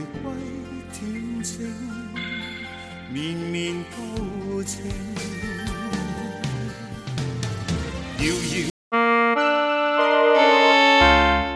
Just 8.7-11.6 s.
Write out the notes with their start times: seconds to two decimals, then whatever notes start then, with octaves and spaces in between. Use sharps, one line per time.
8.93 A#3
9.36 D4 E6 F#6
9.97 A#4 D#5 C6
10.35 C#4 A4
11.01 C#2 F4 G6